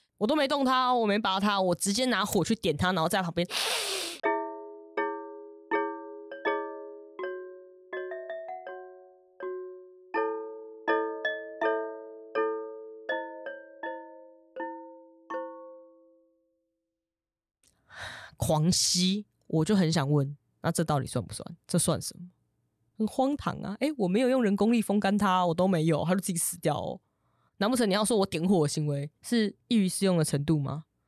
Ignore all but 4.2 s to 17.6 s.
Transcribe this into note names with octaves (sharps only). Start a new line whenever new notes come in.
E4 G#4 C#5 E5
E4 G#4 C#5
E4 G#4 C#5
C#5
E4 G#4 C#5 D#5
F#4 C#5
F#4 C#5 D#5
E5
E5
F#5
F#4 C#5
F#4 C#5
E4 A4 C#5 A5
E4 A4 C#5 D#5
D#5
E4 A4 C#5 E5
E4 A4 C#5
E4 C5 D#5
C#5
E4 C5 D#5
E4 C5
E4 C5 C#6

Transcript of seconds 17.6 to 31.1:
狂吸，我就很想问，那这到底算不算？这算什么？很荒唐啊！诶，我没有用人工力风干它，我都没有，它就自己死掉哦。难不成你要说我点火的行为是易于适用的程度吗？